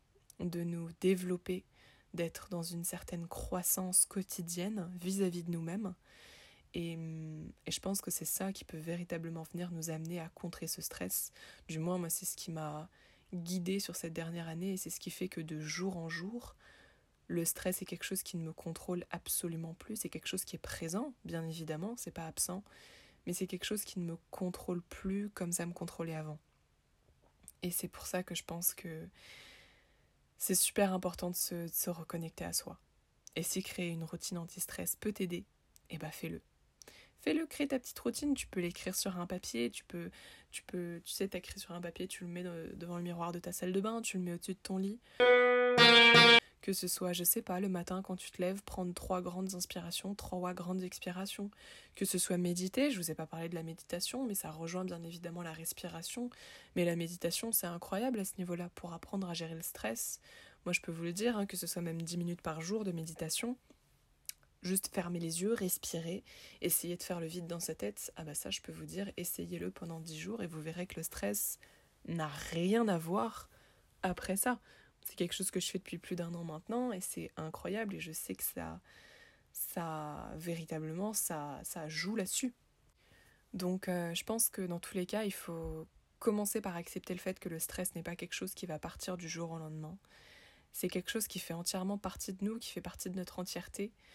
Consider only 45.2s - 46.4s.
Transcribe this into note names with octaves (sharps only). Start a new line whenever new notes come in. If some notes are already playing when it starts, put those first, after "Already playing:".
Already playing: B3
A#3
A#3